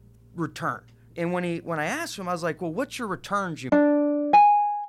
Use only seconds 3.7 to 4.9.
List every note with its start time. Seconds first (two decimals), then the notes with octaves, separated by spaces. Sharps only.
3.72 D4
4.33 G#5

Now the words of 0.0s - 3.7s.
return. And when he when I asked him, I was like, "Well, what's your returns you